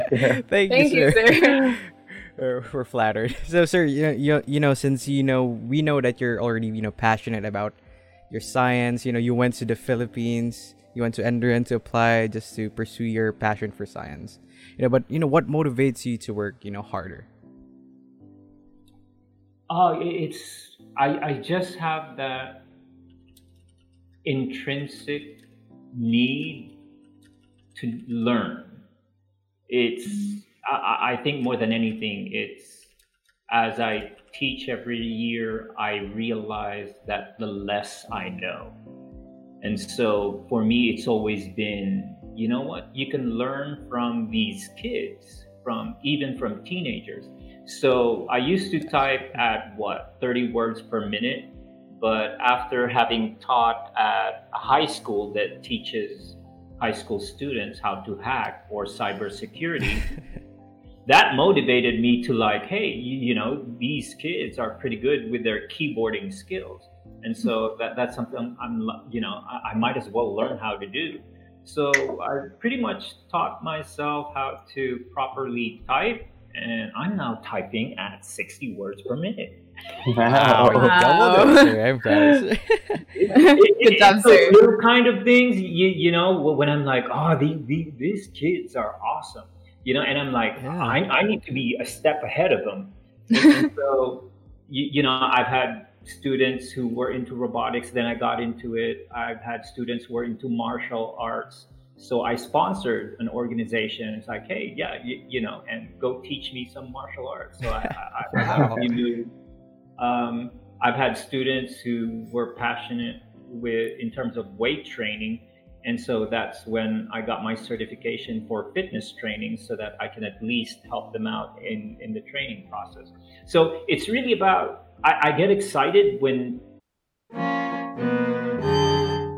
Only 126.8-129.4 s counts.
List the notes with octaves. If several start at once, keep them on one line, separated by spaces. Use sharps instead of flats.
F3 A#3 C#4 F4
B2 F3 A#3 B3
F2 D3 F#3 G#4 A5 G6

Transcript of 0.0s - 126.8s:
thank, Thank you, you, sir. We're flattered. So, sir, you know, you, you know, since you know, we know that you're already, you know, passionate about your science. You know, you went to the Philippines, you went to Enderun to apply just to pursue your passion for science. You know, but you know, what motivates you to work, you know, harder? Oh, it's I, I just have that intrinsic need to learn. It's I- I, think more than anything, it's as I teach every year, I realize that the less I know. And so for me, it's always been, you know what, you can learn from these kids, from even from teenagers. So I used to type at what, 30 words per minute. But after having taught at a high school that teaches high school students how to hack or cybersecurity, that motivated me to like, hey, you, you know, these kids are pretty good with their keyboarding skills. And so that, that's something I'm, you know, I, I might as well learn how to do. So I pretty much taught myself how to properly type, and I'm now typing at 60 words per minute. Wow. you Wow. doubled it, sir. I'm proud, sir. Good job, it's those sir. little kind of things, you, you know, when I'm like, oh, the, the, these kids are awesome, you know, and I'm like, Yeah. I, I need to be a step ahead of them. and so, you, you know, I've had students who were into robotics, then I got into it. I've had students who were into martial arts. So I sponsored an organization. It's like, hey, yeah, you, you know, and go teach me some martial arts. So I, I, I Wow. knew um, I've had students who were passionate with in terms of weight training, and so that's when I got my certification for fitness training, so that I can at least help them out in in the training process. So it's really about I, I get excited when